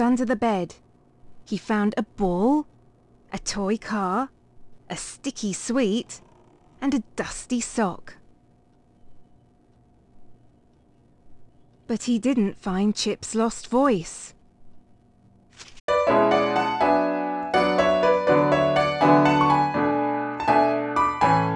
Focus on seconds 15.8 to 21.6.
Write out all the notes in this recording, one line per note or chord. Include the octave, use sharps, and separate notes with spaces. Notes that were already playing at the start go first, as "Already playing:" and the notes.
B4 D5
B2 G#3 C#4 E4 C#5 E5
D5 F#5
F#5 A5
F#3 B3 D4 E5 G#5
F#3 B3 D4 D5 F#5
C#5 E5
B4 D5
D3 F#3 B3 D4 B4 D5
C#5 E5
D5 F#5
D3 F#3 B3 D4 E5 G#5
F#5 A5
C#6
G#5 B5
B2 A3 D4
A5
B2 A3 D4 E5 G#5
B5 D6
A2 E3 A3 C#4 G#5 B5